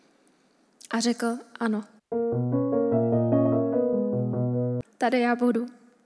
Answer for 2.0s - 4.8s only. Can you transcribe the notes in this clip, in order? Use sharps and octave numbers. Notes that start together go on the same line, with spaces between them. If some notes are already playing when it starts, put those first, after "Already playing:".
A#3
B2
C#4 B4
A#3 C#5
A#2 E5
A#2 D#5
C#4 D#5
D#5
A#3 E5
B3 D#5
G#3
B2
B2
B3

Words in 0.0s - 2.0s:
A řekl, ano,